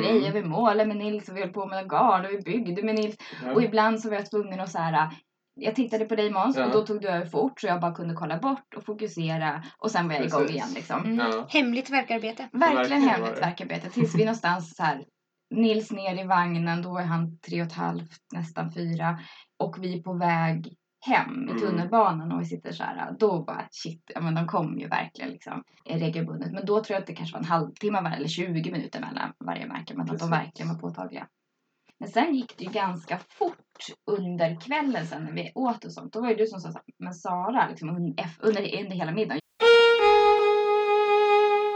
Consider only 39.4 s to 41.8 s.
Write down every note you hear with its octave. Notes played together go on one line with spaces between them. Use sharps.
A#4
G#4
G#4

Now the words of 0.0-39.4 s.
grejade. Vi målade med Nils och vi höll på med garn och vi byggde med Nils. Och ibland så var jag tvungen att så här, jag tittade på dig Måns Ja. och då tog du över fort så jag bara kunde kolla bort och fokusera och sen var jag igång igen liksom. Mm. Ja. Hemligt verkarbete. Verkligen Verkligen var hemligt verkarbete. Tills vi någonstans så här. Nils ner i vagnen, då är han tre och ett halvt, nästan fyra. Och vi är på väg hem i Mm. tunnelbanan och vi sitter så här. Då bara shit, ja men de kom ju verkligen liksom regelbundet. Men då tror jag att det kanske var en halvtimme var- eller 20 minuter mellan varje märke. Men att de verkligen var påtagliga. Men sen gick det ju ganska fort under kvällen sen när vi åt och sånt. Då var ju du som sa så här, men Sara, liksom, under, under hela middagen.